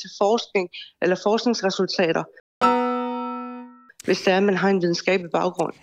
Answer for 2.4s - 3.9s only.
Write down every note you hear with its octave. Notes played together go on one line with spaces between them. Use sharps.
B3 A#5 E6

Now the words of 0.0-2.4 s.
til forskning eller forskningsresultater,